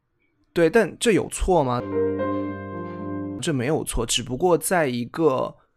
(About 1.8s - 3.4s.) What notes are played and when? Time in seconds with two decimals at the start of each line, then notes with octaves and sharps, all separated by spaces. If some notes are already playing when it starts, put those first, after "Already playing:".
Already playing: G2 C5
1.92 G2 A#4
2.19 G2 C5
2.45 G2
2.72 F3
2.99 G2